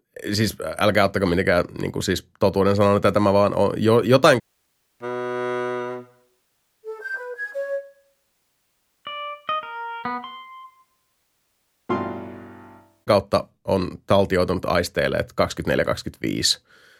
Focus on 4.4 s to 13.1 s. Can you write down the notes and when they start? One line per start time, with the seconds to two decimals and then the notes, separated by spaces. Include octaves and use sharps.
5.03 B2
6.85 A4
7.02 G6
7.17 B4
7.36 G#6
7.54 C#5
9.07 D5
9.49 D#5
9.63 A#4
10.05 B3
10.24 C6
11.89 A1 G2 B2 F4 F5 C6